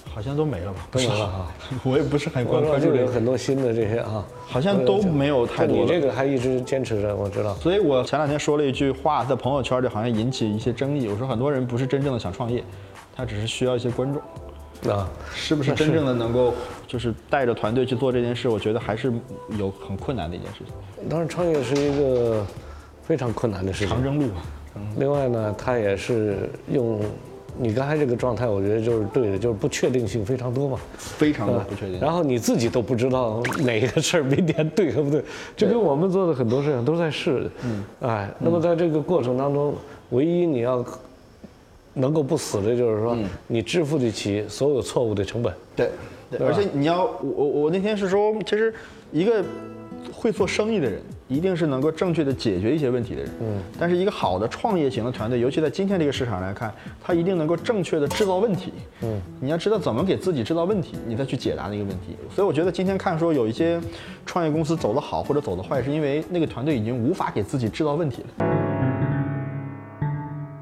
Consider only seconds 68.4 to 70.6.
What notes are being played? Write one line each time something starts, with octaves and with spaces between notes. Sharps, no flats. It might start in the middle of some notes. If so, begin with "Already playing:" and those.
Already playing: G#2 E3 A3 C#4 F#4
D3
C3
D3
C#3
D3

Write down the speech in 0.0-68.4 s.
好像都没了吧？都没了哈。我也不是很关我说就有很多新的这些啊，好像都没有太多你这个还一直坚持着，我知道。所以我前两天说了一句话，在朋友圈里好像引起一些争议。我说很多人不是真正的想创业，他只是需要一些观众，啊，是不是真正的能够就是带着团队去做这件事？我觉得还是有很困难的一件事情，当然创业是一个非常困难的事情长。征路嗯。另外呢，他也是用你刚才这个状态，我觉得就是对的，就是不确定性非常多嘛。非常的不确定。然后你自己都不知道哪个事儿明天对和不对，就跟我们做的很多事情都在试。嗯，哎，那么在这个过程当中，唯一你要能够不死的，就是说你支付得起所有错误的成本。对，对而且你要我我我那天是说，其实一个会做生意的人，一定是能够正确的解决一些问题的人。嗯，但是一个好的创业型的团队，尤其在今天这个市场来看，他一定能够正确的制造问题。嗯，你要知道怎么给自己制造问题，你再去解答那个问题。所以我觉得今天看说有一些创业公司走得好或者走得坏，是因为那个团队已经无法给自己制造问题了。